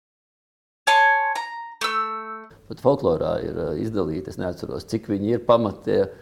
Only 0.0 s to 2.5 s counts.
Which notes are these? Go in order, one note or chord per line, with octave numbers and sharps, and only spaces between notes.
C#5 G#5 A5 C6
A#5
A3 E6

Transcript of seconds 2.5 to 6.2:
pat folklorā ir uh, izdalīti. Es neatceros, cik viņi ir pamatie